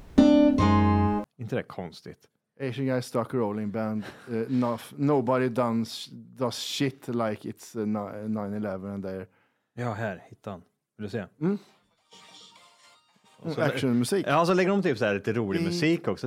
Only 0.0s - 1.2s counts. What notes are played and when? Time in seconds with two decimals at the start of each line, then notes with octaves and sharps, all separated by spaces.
0.18 A3 C4 D4
0.58 F#2 G#3 D#4 C5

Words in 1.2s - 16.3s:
inte det konstigt? Asian guy stuck rolling band. Uh, nof- nobody does, does shit like it's uh, ni- 9-11 and they're Ja, här, hitta han. Vill du se? Mm. Så- actionmusik. Ja, så lägger de typ så här lite rolig musik också.